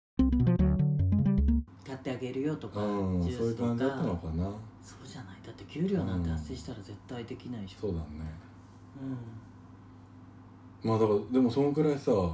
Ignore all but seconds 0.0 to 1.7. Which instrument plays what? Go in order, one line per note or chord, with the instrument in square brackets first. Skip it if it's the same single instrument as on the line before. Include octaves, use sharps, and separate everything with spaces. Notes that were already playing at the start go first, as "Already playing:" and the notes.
[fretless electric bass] C2 C4
B3
B2
F3
D2 F#3
D3
F#2
G#3
C#3
G3
C#2
A#3